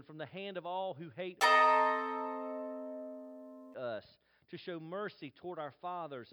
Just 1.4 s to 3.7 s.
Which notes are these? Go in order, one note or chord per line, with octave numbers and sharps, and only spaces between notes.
C4 A4 D#5 A#5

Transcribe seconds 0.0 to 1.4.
from the hand of all who hate